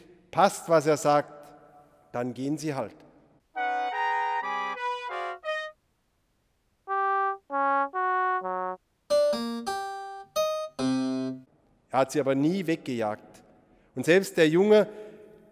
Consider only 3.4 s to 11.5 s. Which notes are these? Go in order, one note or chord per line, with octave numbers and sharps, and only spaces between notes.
C#4 D#4 B4 F#5
G#4 B4 G5 A#5
G3 C4 G#4 G#5 B5 D6
B4
F#4 G#4 C5 D5 F5
D#5
G4
C#4
F#4
F#3
D4
A#3
G4
D#5
C3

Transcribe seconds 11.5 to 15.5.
Er hat sie aber nie weggejagt. Und selbst der Junge,